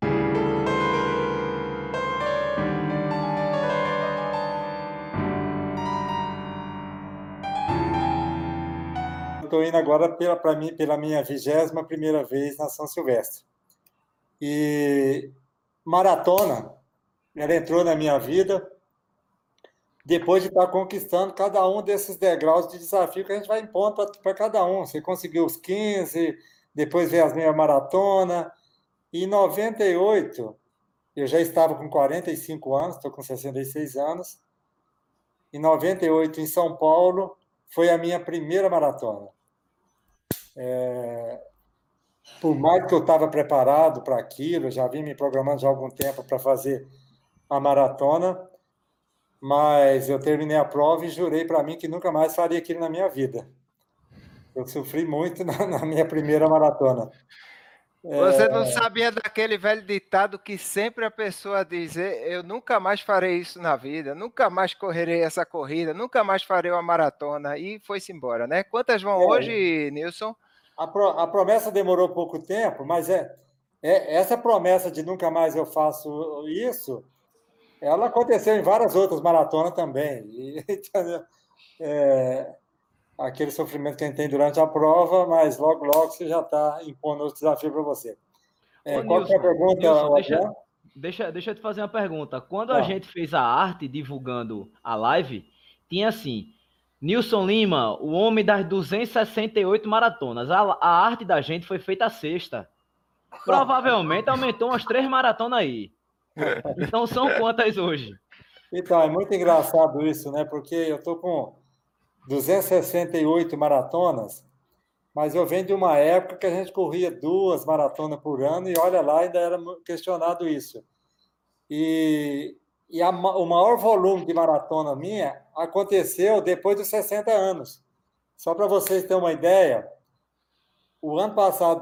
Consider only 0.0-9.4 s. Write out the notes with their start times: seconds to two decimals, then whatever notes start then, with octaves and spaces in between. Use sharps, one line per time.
0.02 D2 C#3 E3 G3 G#4
0.35 A4
0.66 C5
0.80 B4
0.93 A#4
1.07 B4
1.94 C5
2.20 D5
2.26 C#5
2.57 D#2 D3 G3
2.90 D5
3.11 A5
3.22 G#5
3.37 D5
3.53 C#5
3.63 B4
3.69 C5
3.85 D5
4.02 D#5
4.17 G#5
4.33 A5
5.13 G1 F#2 D3 G3
5.77 A#5
5.85 B5
5.93 A#5
6.08 A#5
7.43 G5
7.55 G#5
7.68 E2 C#3 F3 A5
7.94 G5
8.00 G#5
8.96 F#5